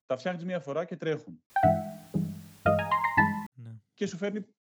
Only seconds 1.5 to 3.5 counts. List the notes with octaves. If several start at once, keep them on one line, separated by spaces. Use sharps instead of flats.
G5
G2 E3 G#3 E5 F#5
G2 E3 G#3
G2 E3 G#3 D#5 F5
G#5 A#5
A#5 C6
A#5 C6
G2 E3 G#3 A5 B5